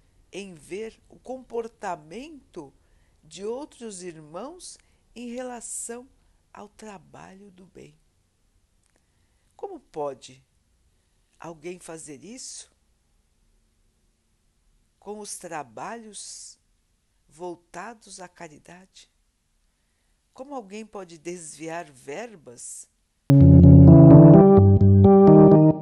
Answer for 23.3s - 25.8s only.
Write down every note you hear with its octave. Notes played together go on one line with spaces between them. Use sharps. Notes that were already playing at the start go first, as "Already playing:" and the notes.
Already playing: C#3
F2
C#3
E3
D3
G3
G2
G2
G3
D#3
D#3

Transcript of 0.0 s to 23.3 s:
em ver o comportamento de outros irmãos em relação ao trabalho do bem. Como pode alguém fazer isso com os trabalhos voltados à caridade? Como alguém pode desviar verbas